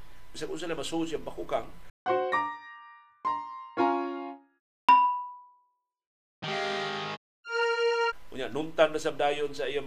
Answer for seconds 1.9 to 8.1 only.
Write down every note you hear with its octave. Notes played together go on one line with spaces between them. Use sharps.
F#4 C5 F#5
A#5 D6 A#6
A#5 C6
C#4 F4 G#5 A#5
B5
D#3 G#3 G4 F5
A#4 F6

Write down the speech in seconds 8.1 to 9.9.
unya nuntan na sabdayon sa iyang